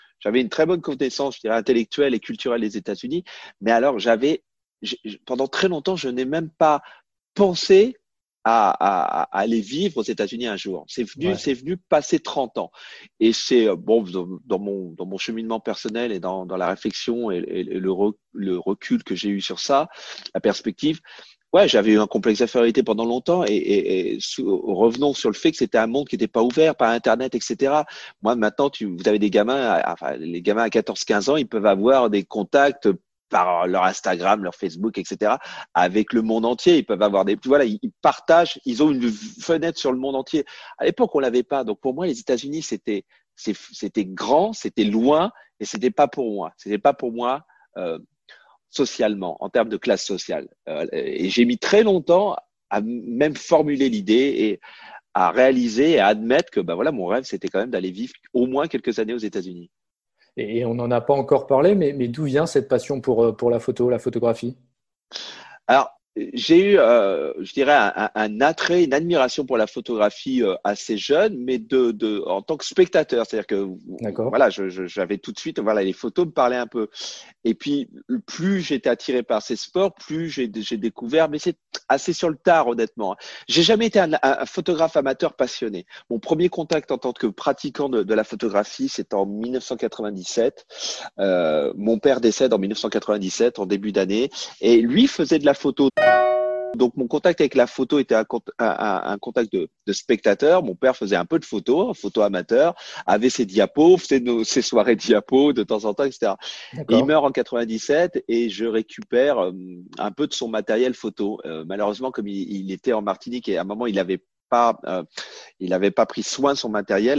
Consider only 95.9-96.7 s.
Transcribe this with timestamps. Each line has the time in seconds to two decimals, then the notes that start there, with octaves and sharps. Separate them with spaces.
95.97 D#5
96.02 F#5
96.06 F#4